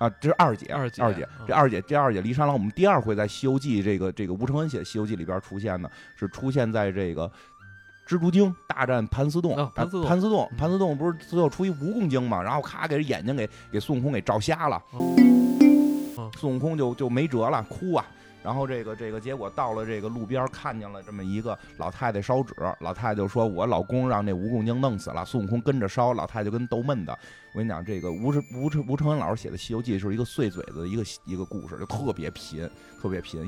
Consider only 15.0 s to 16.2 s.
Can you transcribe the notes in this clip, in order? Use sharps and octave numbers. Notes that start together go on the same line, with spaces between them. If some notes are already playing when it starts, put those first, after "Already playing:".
Already playing: C3 F3
B3 C#4
C4 D4